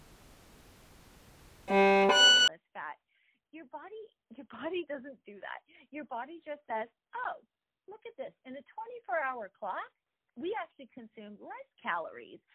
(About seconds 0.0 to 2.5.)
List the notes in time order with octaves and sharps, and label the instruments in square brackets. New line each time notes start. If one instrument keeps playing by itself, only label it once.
[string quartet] G3
F#6